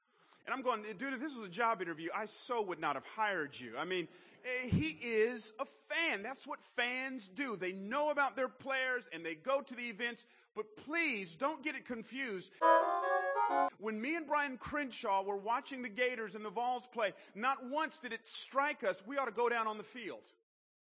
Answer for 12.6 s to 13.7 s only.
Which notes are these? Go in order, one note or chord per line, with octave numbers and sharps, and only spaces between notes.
E4 B4 C#5 D#5
F4 G4
F#4 G4 C#5
C#5
G#4 A#4
C#4 F4 F#5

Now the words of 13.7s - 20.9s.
When me and Brian Crenshaw were watching the Gators and the Vols play, not once did it strike us we ought to go down on the field.